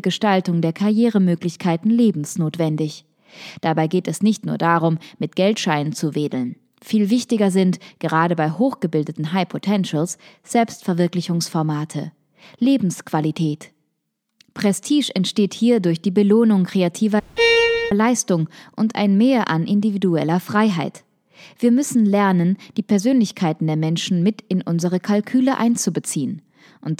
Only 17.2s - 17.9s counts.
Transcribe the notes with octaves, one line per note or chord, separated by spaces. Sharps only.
A#4